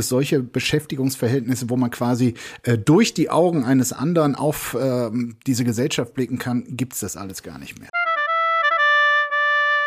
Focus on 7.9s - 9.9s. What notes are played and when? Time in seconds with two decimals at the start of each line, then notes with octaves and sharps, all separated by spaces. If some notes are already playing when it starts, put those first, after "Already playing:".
7.94 F5
8.05 E5
8.16 D5
8.27 E5
8.63 D5
8.71 E5
8.78 D5
9.31 D5